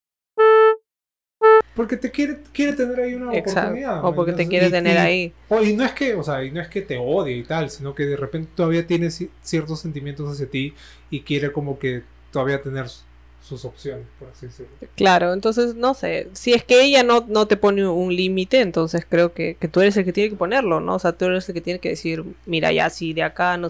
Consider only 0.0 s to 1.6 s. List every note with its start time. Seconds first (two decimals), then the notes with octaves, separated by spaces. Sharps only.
0.39 A4
1.43 A4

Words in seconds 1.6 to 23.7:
Porque te quiere, quiere tener ahí una oportunidad. O porque te quiere tener ahí. O, y no es que, o sea, y no es que te odie y tal, sino que de repente todavía tiene ciertos sentimientos hacia ti y quiere como que todavía tener sus opciones, por así decirlo. Claro, entonces no sé, si es que ella no, no te pone un límite, entonces creo que, que, tú eres el que tiene que ponerlo, ¿no? O sea, tú eres el que tiene que decir, mira, ya si de acá, no